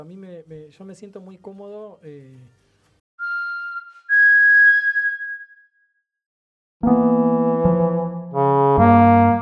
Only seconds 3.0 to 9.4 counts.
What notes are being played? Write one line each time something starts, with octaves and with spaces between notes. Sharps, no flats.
F6
G#6
E3 A#3 B3
F3
C#3
G2 A#3